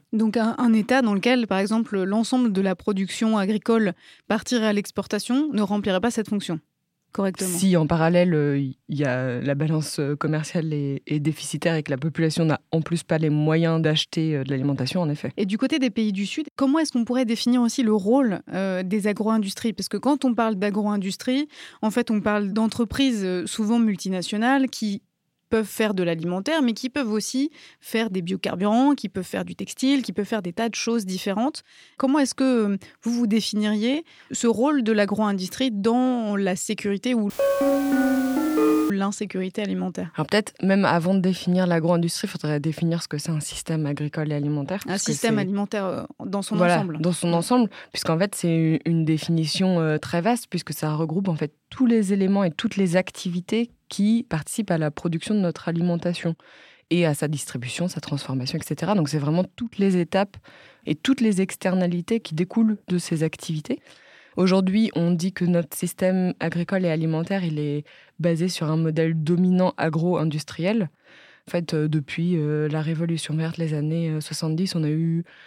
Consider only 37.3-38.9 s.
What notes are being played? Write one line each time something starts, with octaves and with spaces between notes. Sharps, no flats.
C#5
C#4
C4
D#4
A4